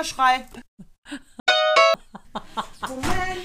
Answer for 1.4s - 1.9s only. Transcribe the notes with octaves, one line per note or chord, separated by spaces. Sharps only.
D#5 F#5
C#5 E5